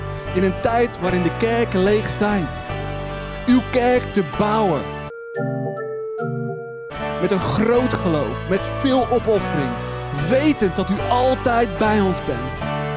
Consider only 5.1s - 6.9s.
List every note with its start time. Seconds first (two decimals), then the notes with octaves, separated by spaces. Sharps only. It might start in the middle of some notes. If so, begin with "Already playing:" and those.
Already playing: A#4
5.36 C3 D#3 A3 C4 D5
5.77 A4
6.19 C3 D#3 A#3 A#4